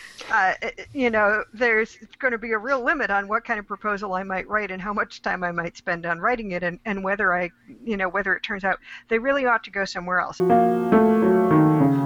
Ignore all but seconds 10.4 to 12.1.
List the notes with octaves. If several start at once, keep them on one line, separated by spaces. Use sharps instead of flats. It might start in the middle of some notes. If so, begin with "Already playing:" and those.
Already playing: F3 F#4
A#3
A3
F#3
D#3
C#3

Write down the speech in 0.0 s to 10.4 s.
uh, you know there's going to be a real limit on what kind of proposal I might write and how much time I might spend on writing it, and, and whether I you know whether it turns out they really ought to go somewhere else.